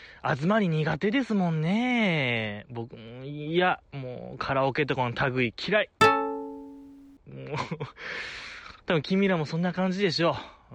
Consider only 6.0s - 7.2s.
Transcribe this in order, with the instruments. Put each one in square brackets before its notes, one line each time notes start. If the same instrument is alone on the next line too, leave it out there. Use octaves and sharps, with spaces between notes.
[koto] C#4 A4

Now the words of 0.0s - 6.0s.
集まり苦手ですもんね。僕、いや、もう、カラオケとかの類嫌い。